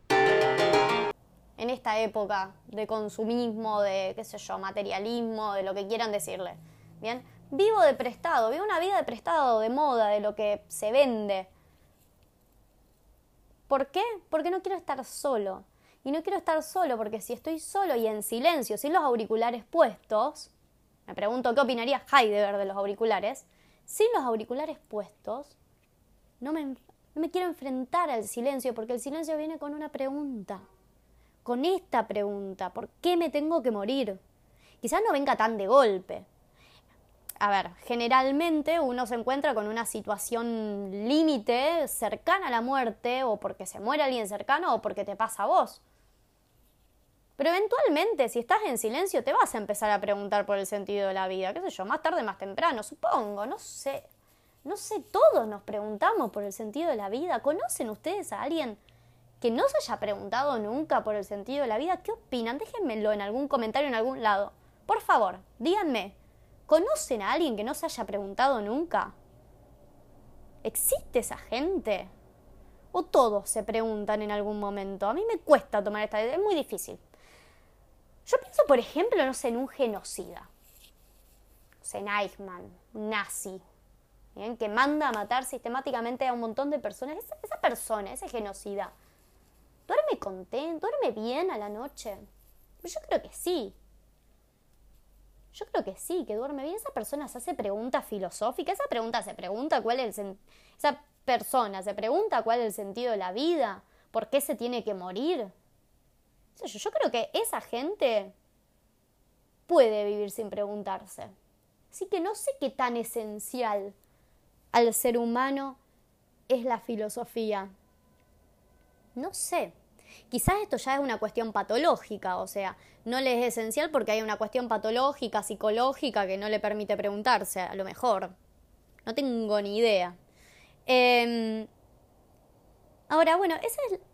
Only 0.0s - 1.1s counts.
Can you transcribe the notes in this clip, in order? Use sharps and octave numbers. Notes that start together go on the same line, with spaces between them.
C3 G4 A4
F3 G#3
C3
F3 G#3
C3 G#4 A#4
F3 A#3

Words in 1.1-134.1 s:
en esta época de consumismo, de, qué sé yo, materialismo, de lo que quieran decirle. Bien, vivo de prestado, vivo una vida de prestado, de moda, de lo que se vende. ¿Por qué? Porque no quiero estar solo. Y no quiero estar solo porque si estoy solo y en silencio, sin los auriculares puestos, me pregunto qué opinaría Heidegger de los auriculares, sin los auriculares puestos, no me, no me quiero enfrentar al silencio porque el silencio viene con una pregunta. Con esta pregunta, ¿por qué me tengo que morir? Quizás no venga tan de golpe. A ver, generalmente uno se encuentra con una situación límite cercana a la muerte o porque se muere alguien cercano o porque te pasa a vos. Pero eventualmente, si estás en silencio, te vas a empezar a preguntar por el sentido de la vida, qué sé yo, más tarde, más temprano, supongo, no sé. No sé, todos nos preguntamos por el sentido de la vida. ¿Conocen ustedes a alguien que no se haya preguntado nunca por el sentido de la vida? ¿Qué opinan? Déjenmelo en algún comentario en algún lado. Por favor, díganme, ¿conocen a alguien que no se haya preguntado nunca? ¿Existe esa gente? ¿O todos se preguntan en algún momento? A mí me cuesta tomar esta idea, es muy difícil. Yo pienso, por ejemplo, no sé, en un genocida. en Eichmann, nazi, que manda a matar sistemáticamente a un montón de personas, esa, persona, ese genocida, ¿duerme contento? ¿Duerme bien a la noche? Yo creo que sí. Yo creo que sí, que duerme bien. Esa persona se hace preguntas filosóficas, esa pregunta se pregunta cuál es el esa persona se pregunta cuál es el sentido de la vida, por qué se tiene que morir. Yo creo que esa gente puede vivir sin preguntarse. Así que no sé qué tan esencial al ser humano es la filosofía? No sé. Quizás esto ya es una cuestión patológica, o sea, no le es esencial porque hay una cuestión patológica, psicológica, que no le permite preguntarse, a lo mejor. No tengo ni idea. Em, ahora, bueno, esa